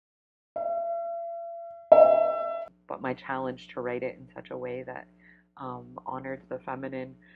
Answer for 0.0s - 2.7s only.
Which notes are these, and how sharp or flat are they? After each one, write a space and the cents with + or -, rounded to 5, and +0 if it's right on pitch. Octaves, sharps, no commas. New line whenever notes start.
E5 +45
E5 +25